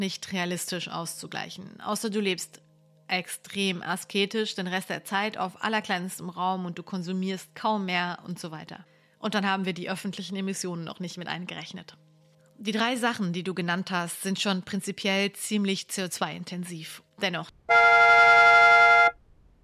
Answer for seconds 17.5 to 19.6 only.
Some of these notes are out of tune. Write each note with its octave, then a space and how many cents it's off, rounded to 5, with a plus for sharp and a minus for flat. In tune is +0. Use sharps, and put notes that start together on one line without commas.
A#4 +0 F5 -10 G#5 +0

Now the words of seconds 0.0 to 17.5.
nicht realistisch auszugleichen. Außer du lebst extrem asketisch den Rest der Zeit auf allerkleinstem Raum und du konsumierst kaum mehr und so weiter. Und dann haben wir die öffentlichen Emissionen noch nicht mit eingerechnet. Die drei Sachen, die du genannt hast, sind schon prinzipiell ziemlich CO2-intensiv. Dennoch,